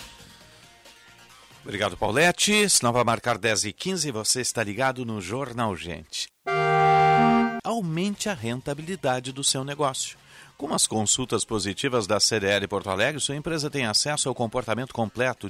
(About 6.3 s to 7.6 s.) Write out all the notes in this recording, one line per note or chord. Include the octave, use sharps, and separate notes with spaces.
D#3 G4 F5 G5
A#3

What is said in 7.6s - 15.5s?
Aumente a rentabilidade do seu negócio. Com as consultas positivas da CDL Porto Alegre, sua empresa tem acesso ao comportamento completo